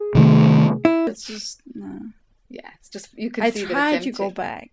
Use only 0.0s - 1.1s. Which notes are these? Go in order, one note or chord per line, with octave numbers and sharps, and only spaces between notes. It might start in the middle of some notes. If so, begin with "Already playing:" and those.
Already playing: G#4
C3 D#3 A3
E4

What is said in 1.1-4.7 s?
That's just no. Yeah, it's just you can I see tried to go back.